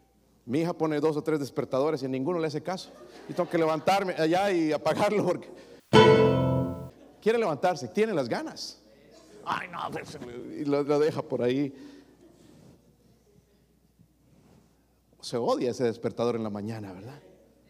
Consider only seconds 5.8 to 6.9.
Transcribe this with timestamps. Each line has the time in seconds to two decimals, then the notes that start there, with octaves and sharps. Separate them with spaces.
5.93 C2 F2 A4 B4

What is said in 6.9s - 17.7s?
quiere levantarse, tiene las ganas. Ay, no, pues, y lo, deja por ahí. Se odia ese despertador en la mañana, ¿verdad?